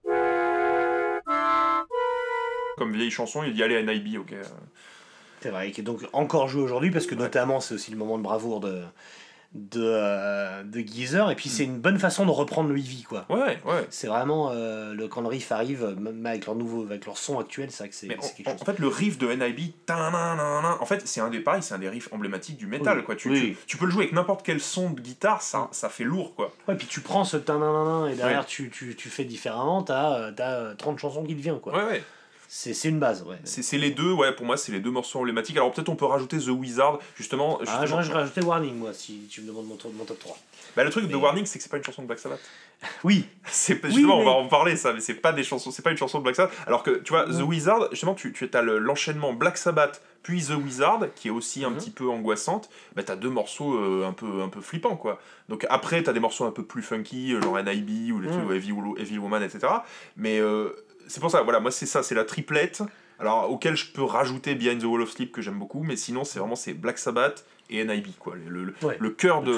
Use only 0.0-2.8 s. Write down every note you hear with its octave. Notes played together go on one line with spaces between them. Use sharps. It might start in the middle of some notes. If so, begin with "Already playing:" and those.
F4 G#4 B4 F#5
D4 E4 C6 E6
A#4 B4 B5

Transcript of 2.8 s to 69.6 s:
comme vieille chanson, il dit allez à NIB, ok. C'est vrai, qui est donc encore joué aujourd'hui parce que notamment c'est aussi le moment de bravoure de de, euh, de Geezer et puis c'est une bonne façon de reprendre le Ivy quoi. Ouais, ouais. C'est vraiment euh, le quand le riff arrive même avec leur nouveau avec leur son actuel, c'est vrai que c'est quelque en, chose. en fait, le riff de NIB, en fait, c'est un des pareils, c'est un des riffs emblématiques du métal, Oui. quoi. Tu, Oui. tu, tu peux le jouer avec n'importe quel son de guitare, ça, ça fait lourd, quoi. Ouais, puis tu prends ce et derrière tu, tu, tu fais différemment, t'as euh, euh, 30 chansons qui te viennent quoi. Ouais, ouais. C'est une base, ouais. C'est les deux, ouais, pour moi, c'est les deux morceaux emblématiques. Alors peut-être on peut rajouter The Wizard, justement. Ah, justement- j'aurais j'aurais rajouté Warning moi si tu me demandes mon, mon top 3. Bah, le truc de Warning, c'est que c'est pas une chanson de Black Sabbath. Oui, C'est Oui, justement, mais- on va en parler ça, mais c'est pas des chansons, c'est pas une chanson de Black Sabbath. Alors que tu vois, The. Wizard, justement, tu, tu as le- l'enchaînement Black Sabbath puis The Wizard, qui est aussi un Mhm. petit peu angoissante. Bah t'as deux morceaux euh, un peu un peu flippants quoi. Donc après t'as des morceaux un peu plus funky, euh, genre NIB ou les Mhm. trucs Heavy Woman, etc. Mais euh, c'est pour ça, voilà, moi c'est ça, c'est la triplette. Alors auquel je peux rajouter Behind the Wall of Sleep que j'aime beaucoup, mais sinon c'est vraiment c'est Black Sabbath et NIB quoi, le, le, Ouais. le cœur de de.